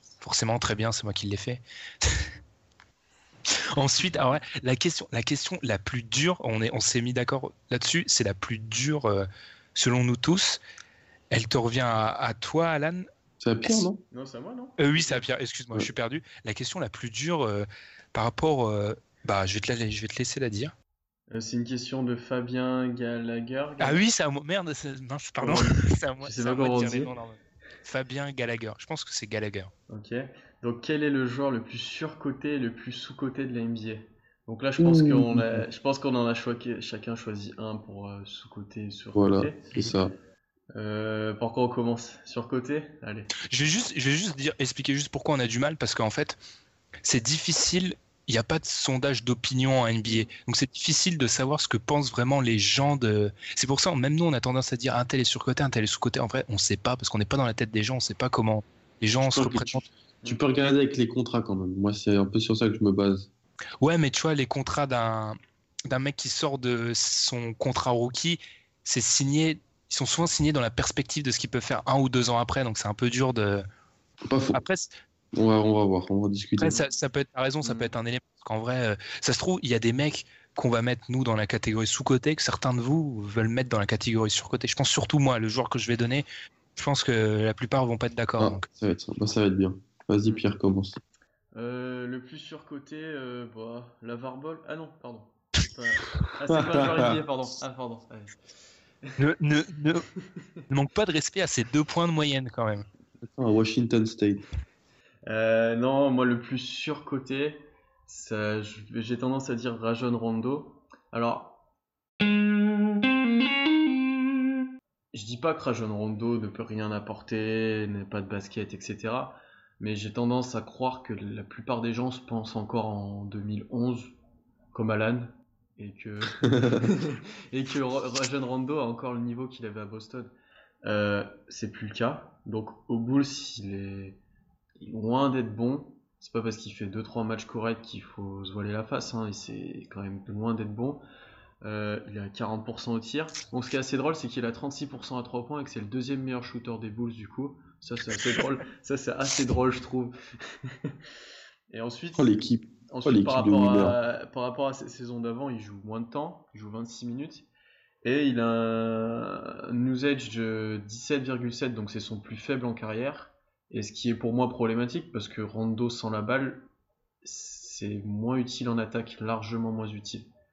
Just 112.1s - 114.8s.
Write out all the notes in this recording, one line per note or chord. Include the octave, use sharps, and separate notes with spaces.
G#3
C4
A#3
C4
C#4
D#4
C4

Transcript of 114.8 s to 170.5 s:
je dis pas que Rajon Rondo ne peut rien apporter, n'est pas de basket, etc. Mais j'ai tendance à croire que la plupart des gens se pensent encore en 2011, comme Alan, et que et que Rajon Rondo a encore le niveau qu'il avait à Boston. Euh, c'est plus le cas. Donc au Bulls, il est loin d'être bon c'est pas parce qu'il fait 2-3 matchs corrects qu'il faut se voiler la face, hein, et c'est quand même loin d'être bon. Euh, il à 40% au tir. Bon, ce qui est assez drôle, c'est qu'il a 36% à 3 points et que c'est le deuxième meilleur shooter des Bulls du coup. Ça, c'est assez drôle. Ça, c'est assez drôle, je trouve. et ensuite, Oh, l'équipe. ensuite l'équipe par, rapport à, par rapport à ces saisons d'avant, il joue moins de temps. Il joue 26 minutes. Et il a un un usage de 17,7, donc c'est son plus faible en carrière. Et ce qui est pour moi problématique, parce que Rondo sans la balle, c'est moins utile en attaque, largement moins utile.